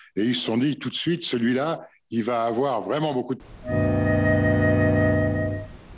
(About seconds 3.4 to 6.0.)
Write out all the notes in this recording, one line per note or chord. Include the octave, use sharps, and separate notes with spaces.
D2 G2 B2 D#3 B3 D#5